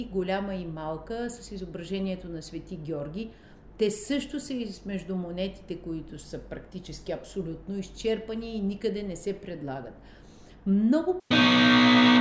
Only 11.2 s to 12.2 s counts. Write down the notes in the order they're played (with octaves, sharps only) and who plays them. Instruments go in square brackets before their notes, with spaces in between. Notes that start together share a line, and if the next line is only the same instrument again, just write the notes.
[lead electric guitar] B3 D#4